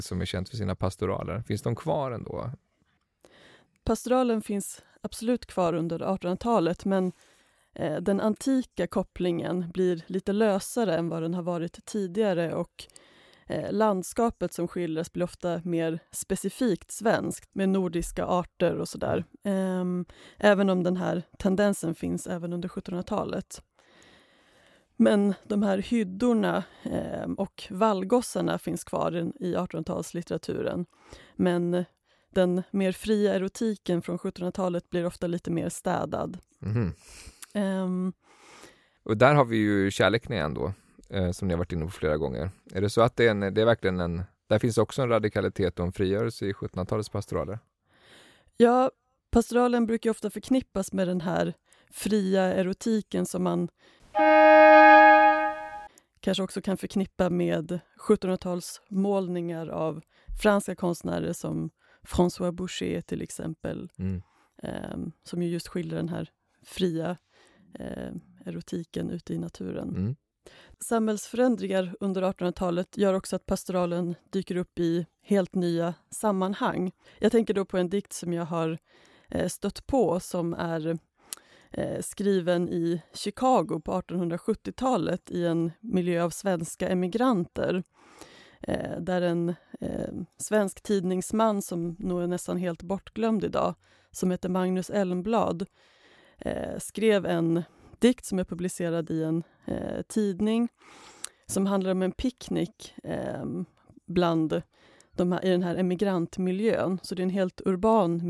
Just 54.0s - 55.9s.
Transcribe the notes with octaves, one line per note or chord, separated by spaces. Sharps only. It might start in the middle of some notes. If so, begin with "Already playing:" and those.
D#4 G#5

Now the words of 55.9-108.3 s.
kanske också kan förknippa med 1700-talsmålningar av franska konstnärer som François Boucher till exempel, Mm. eh, som ju just skildrar den här fria eh, erotiken ute i naturen. Mm. Samhällsförändringar under 1800-talet gör också att pastoralen dyker upp i helt nya sammanhang. Jag tänker då på en dikt som jag har eh, stött på som är eh, skriven i Chicago på 1870-talet i en miljö av svenska emigranter. Eh, där en svensk tidningsman som nog är nästan helt bortglömd idag, som heter Magnus Elmblad, skrev en dikt som är publicerad i en eh, tidning som handlar om en picknick eh, bland de här, i den här emigrantmiljön. Så det är en helt urban